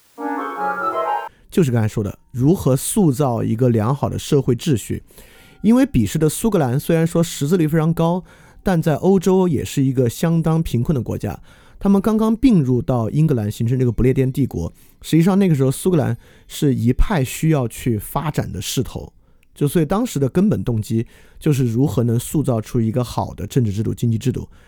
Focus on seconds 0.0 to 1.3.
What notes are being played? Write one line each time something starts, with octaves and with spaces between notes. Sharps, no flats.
A#3 C#4 D4
F4 G#4 A4 C5 C6 C#6
C2 C#3 F#3 G4 G#5 F6
F#2 A2 E6
A#4 B4 C#5 D#5 E5 C6
A4 G5 G#5 A#5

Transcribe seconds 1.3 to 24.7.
就是刚才说的，如何塑造一个良好的社会秩序。因为彼时的苏格兰虽然说识字率非常高，但在欧洲也是一个相当贫困的国家。他们刚刚并入到英格兰，形成这个不列颠帝国。实际上，那个时候苏格兰是一派需要去发展的势头，就所以当时的根本动机就是如何能塑造出一个好的政治制度、经济制度。